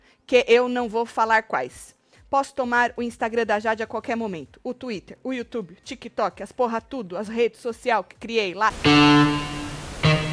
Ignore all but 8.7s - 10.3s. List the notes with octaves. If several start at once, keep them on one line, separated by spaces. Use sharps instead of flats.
D3
D#3